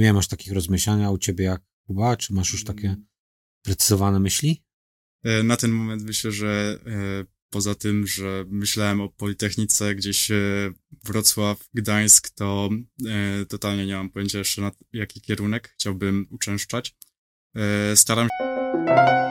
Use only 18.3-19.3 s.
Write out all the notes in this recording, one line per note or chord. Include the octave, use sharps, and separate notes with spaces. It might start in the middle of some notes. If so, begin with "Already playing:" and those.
Already playing: F#5
C4
C4
E3
C3 E5
F5
C4 F#5